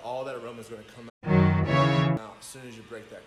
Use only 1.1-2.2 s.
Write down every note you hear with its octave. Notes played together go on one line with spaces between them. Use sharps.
F#2 D#3 F#3
D#2 C#3 E3 C#5 E5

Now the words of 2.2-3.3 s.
out as soon as you break that